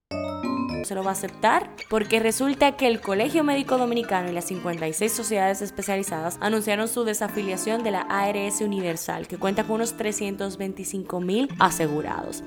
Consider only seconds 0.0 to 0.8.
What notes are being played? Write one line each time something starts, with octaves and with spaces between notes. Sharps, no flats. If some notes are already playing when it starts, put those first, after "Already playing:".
F#2 D4 C#5 D#5 E5 D#6
A#5 E6
G2 B2 A#3 C#4 C6
B3
D#2 F4 A4 D5 D#5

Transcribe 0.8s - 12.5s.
se lo va a aceptar, porque resulta que el Colegio Médico Dominicano y las 56 sociedades especializadas anunciaron su desafiliación de la ARS Universal, que cuenta con unos 325 mil asegurados.